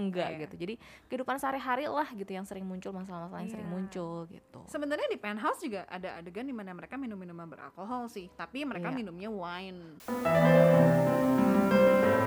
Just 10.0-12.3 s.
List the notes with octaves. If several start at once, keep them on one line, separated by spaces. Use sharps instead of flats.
B3
E3 E5
D5
B3 C5
E3 D5
C3
C3
C4
C3
G3
G3
G3 C5
C4
A2